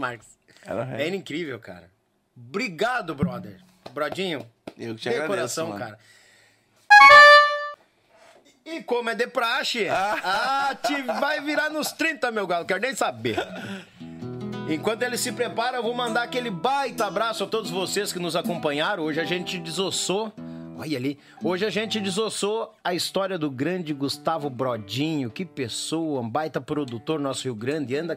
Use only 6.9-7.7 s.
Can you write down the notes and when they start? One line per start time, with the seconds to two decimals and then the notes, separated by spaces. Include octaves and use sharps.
6.91 G#5
7.00 C#6
7.09 D5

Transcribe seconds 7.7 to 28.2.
E como é de praxe, ah, te vai virar nos 30, meu galo, quero nem saber. Enquanto ele se prepara, eu vou mandar aquele baita abraço a todos vocês que nos acompanharam. Hoje a gente desossou. Olha ali. Hoje a gente desossou a história do grande Gustavo Brodinho. Que pessoa, um baita produtor nosso Rio Grande. Anda